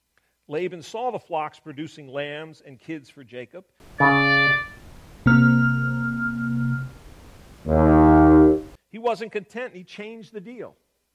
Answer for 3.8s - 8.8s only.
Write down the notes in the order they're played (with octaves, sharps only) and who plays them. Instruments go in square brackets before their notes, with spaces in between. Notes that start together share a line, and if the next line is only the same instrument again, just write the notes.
[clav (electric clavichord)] C#3 [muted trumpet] D5
[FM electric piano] C3 A#3 F6
[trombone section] D#2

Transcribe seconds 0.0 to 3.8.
Laban saw the flocks producing lambs and kids for Jacob.